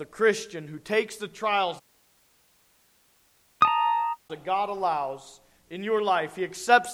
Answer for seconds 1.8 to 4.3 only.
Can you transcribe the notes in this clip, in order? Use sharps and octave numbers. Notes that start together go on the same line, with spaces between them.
A5 A#5 D#6